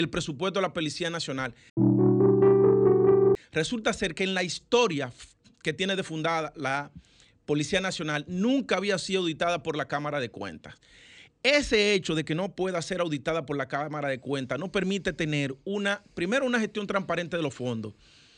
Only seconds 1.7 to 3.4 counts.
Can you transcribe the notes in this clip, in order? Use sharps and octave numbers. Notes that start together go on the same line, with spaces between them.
B2 G3 D4 E4
F#4
G4
G4
A4
F#4
G4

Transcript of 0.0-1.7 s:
el presupuesto de la Policía Nacional.